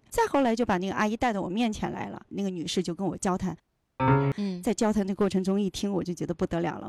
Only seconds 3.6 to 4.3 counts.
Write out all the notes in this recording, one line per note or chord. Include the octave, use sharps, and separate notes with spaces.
C3
C#3